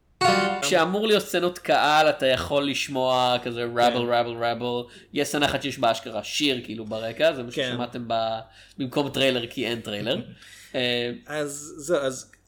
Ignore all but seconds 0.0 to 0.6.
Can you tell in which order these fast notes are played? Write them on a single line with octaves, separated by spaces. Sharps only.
F#4 F4 G3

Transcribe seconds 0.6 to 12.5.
כשאמור להיות סצנות קהל אתה יכול לשמוע כזה. rabble rabble rabble יש סצנה אחת שיש בה אשכרה שיר כאילו ברקע זה מה כן. ששמעתם במקום טריילר כי אין טריילר. אה, אז זהו, אז